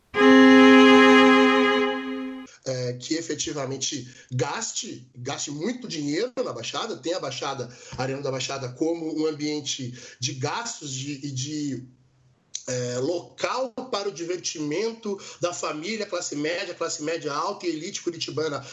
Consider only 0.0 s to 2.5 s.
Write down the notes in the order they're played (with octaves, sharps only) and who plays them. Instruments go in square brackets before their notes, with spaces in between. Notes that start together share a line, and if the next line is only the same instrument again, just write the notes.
[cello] C4 G#4